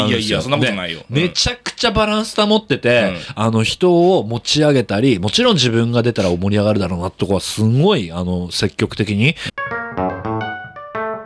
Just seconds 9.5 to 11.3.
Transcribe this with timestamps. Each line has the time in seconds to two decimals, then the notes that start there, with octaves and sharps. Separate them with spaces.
9.58 C#5
9.71 A#3
9.97 F#2
10.10 C5
10.25 A2
10.41 F#5
10.76 D5
10.95 A3